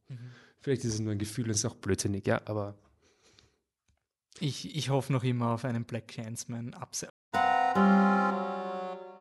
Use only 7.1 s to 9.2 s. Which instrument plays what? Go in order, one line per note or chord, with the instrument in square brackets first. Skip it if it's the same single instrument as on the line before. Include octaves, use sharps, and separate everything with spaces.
[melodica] C4 B4 A#5 [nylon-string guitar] F5 F#5
[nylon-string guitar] G3 [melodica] C4 C#4 F4
[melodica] F#3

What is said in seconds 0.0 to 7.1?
Mhm. Vielleicht ist es nur ein Gefühl und es ist auch blödsinnig, ja, aber. Ich, ich hoffe noch immer auf einen Black Clansman Upset.